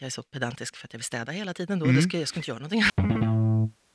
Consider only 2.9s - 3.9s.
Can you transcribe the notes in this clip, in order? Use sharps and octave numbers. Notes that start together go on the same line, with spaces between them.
F#2
G#3
A2
A3
A2